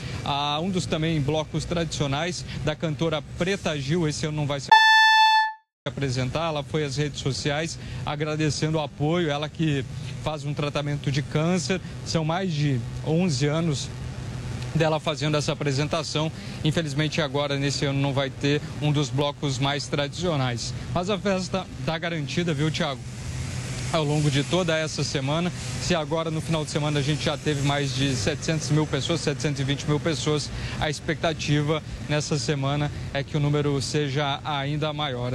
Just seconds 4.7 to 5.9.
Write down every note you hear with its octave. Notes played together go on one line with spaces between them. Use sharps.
A5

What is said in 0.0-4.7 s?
há um dos também blocos tradicionais da cantora Preta Gil, esse ano não vai se